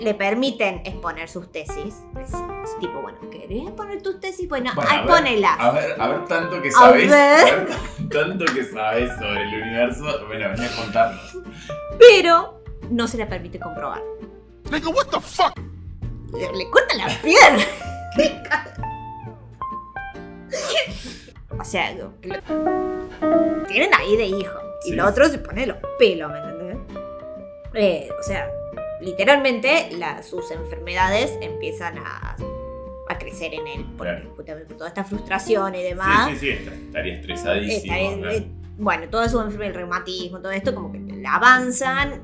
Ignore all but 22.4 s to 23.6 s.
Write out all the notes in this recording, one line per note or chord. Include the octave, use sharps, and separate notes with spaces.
D#4
F#4
D#4
E4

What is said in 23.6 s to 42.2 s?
tienen ahí de hijo. Y Sí. lo otro se pone los pelos, ¿me entendés? Eh, o sea, literalmente la- sus enfermedades empiezan a, a crecer en él. Porque Claro. justamente por toda esta frustración y demás. Sí, sí, sí, está- estaría estresadísimo. Claro. eh, bueno, toda su enfermedad, el reumatismo, todo esto, como que le avanzan,